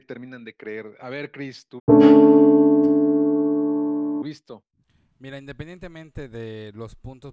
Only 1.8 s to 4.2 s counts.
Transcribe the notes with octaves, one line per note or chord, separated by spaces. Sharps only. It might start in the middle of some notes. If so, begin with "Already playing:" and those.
D3 A3 C#4